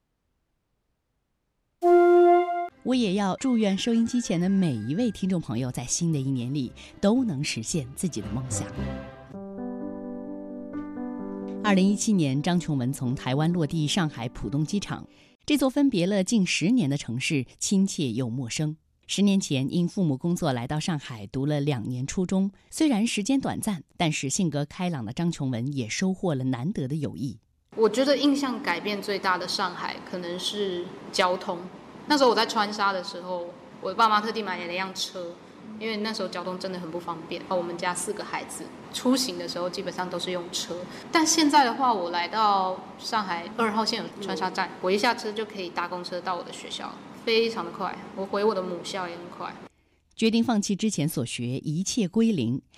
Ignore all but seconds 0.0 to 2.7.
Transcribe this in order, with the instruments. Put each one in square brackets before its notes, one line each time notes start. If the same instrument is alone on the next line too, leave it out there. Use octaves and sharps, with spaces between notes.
[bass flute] F4 [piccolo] F5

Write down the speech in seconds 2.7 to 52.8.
我也要祝愿收音机前的每一位听众朋友，在新的一年里都能实现自己的梦想。二零一七年，张琼文从台湾落地上海浦东机场，这座分别了近十年的城市，亲切又陌生。十年前，因父母工作来到上海，读了两年初中。虽然时间短暂，但是性格开朗的张琼文也收获了难得的友谊。我觉得印象改变最大的上海，可能是交通。那时候我在川沙的时候，我爸妈特地买了一辆车，因为那时候交通真的很不方便。我们家四个孩子出行的时候，基本上都是用车。但现在的话，我来到上海二号线有川沙站，我一下车就可以搭公车到我的学校。非常的快，我回我的母校也很快。决定放弃之前所学，一切归零，